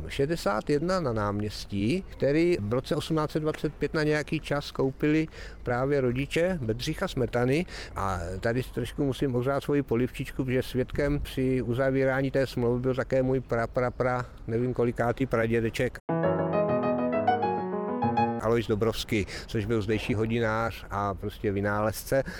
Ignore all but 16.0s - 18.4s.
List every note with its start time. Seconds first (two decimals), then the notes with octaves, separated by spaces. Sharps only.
16.09 E3
16.23 F#2 C#5
16.39 E3 C#5
16.53 G#3 D#5
16.68 B2 D#5
16.83 E2 D#5
16.98 B3 D#5
17.12 G#2 E5
17.27 A#3 F#5
17.42 F#3 G#5
17.58 F#3
17.72 G#3
17.88 B3
18.02 A#2 G#5
18.17 A#2 G#5